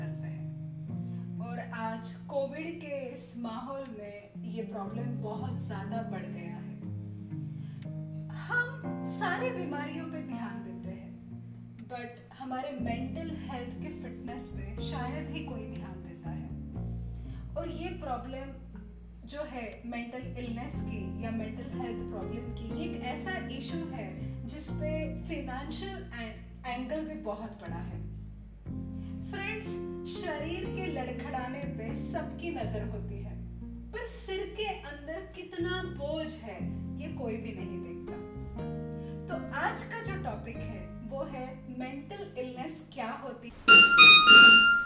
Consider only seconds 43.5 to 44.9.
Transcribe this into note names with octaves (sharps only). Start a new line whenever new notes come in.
F6
D#6
F6